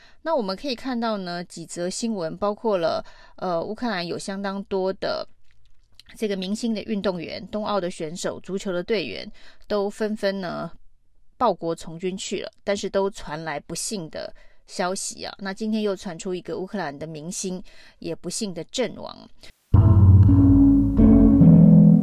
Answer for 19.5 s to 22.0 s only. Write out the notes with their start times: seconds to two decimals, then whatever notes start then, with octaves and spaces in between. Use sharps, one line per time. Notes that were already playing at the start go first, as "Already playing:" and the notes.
19.74 F#2 A2
20.26 G#1 C#4
20.97 F1 A3 C4 C#4
21.40 E3 F#3 G#3 B3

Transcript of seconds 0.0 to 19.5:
那我们可以看到呢，几则新闻，包括了呃，乌克兰有相当多的这个明星的运动员、冬奥的选手、足球的队员，都纷纷呢报国从军去了，但是都传来不幸的消息啊。那今天又传出一个乌克兰的明星也不幸的阵亡。